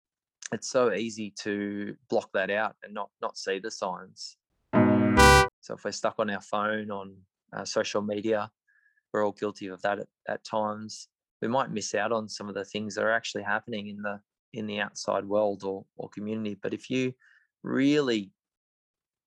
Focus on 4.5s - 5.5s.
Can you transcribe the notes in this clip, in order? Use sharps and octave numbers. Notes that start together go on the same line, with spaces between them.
G#2 B2
C#2 G4 B4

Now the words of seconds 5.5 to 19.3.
So if we're stuck on our phone on uh, social media, we're all guilty of that at, at times. We might miss out on some of the things that are actually happening in the in the outside world or, or community. But if you really